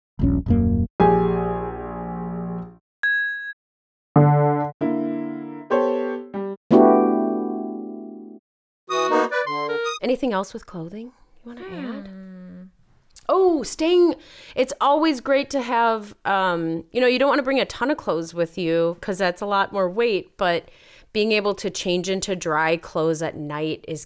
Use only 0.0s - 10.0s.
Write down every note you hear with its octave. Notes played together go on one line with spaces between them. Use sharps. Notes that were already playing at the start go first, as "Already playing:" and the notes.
D#1 A#1 C#4
D#1 F#2 A#3
A#1 G4 G#4 G#5
G#6
D3
D3 A#3 E4
B3 G4 A4 C5 C#5
G3
A3 B3 D4 E4 F#4 G4
E3 F#4 D#6
A#3 B3 D#4
B4 D5
D3 C6
A#4
D#6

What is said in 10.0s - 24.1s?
anything else with clothing you want to add? Hmm. Oh, staying. It's always great to have. Um, you know, you don't want to bring a ton of clothes with you because that's a lot more weight. But being able to change into dry clothes at night is